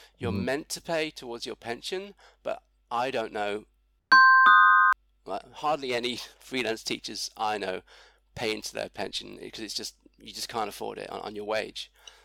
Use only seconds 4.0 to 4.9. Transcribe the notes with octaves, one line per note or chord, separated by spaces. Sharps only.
C6 G6
D#6 F#6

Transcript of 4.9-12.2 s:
Hardly any freelance teachers I know pay into their pension because it's just you just can't afford it on, on your wage.